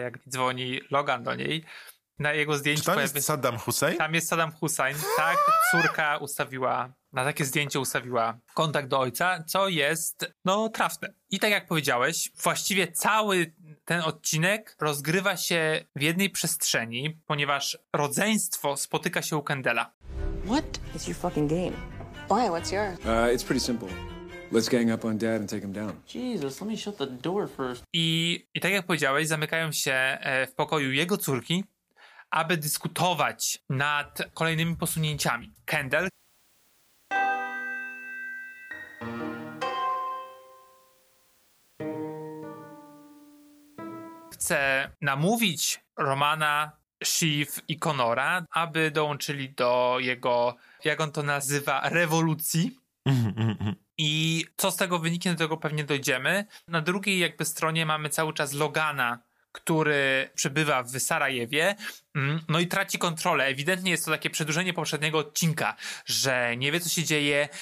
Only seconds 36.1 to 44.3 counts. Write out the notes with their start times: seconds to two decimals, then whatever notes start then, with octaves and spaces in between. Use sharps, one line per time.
37.11 B3 G4 G6 B6 E7
38.71 A#6
39.01 A#2
39.20 D#3
39.61 F#4 G4 C5
41.80 D#3
42.43 D4
43.78 E4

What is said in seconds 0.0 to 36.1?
jak dzwoni Logan do niej, na jego zdjęciu Czy tam pojawi- jest Saddam Hussein? tam jest Saddam Hussein. Tak, córka ustawiła, na takie zdjęcie ustawiła kontakt do ojca, co jest, no, trafne. I tak jak powiedziałeś, właściwie cały ten odcinek rozgrywa się w jednej przestrzeni, ponieważ rodzeństwo spotyka się u Kendela. What? It's your fucking game. Why? What's yours? Uh, it's pretty simple. Let's gang up on Dad and take him down. Jesus, let me shut the door first. I, I tak jak powiedziałeś, zamykają się e, w pokoju jego córki, aby dyskutować nad kolejnymi posunięciami. Kendall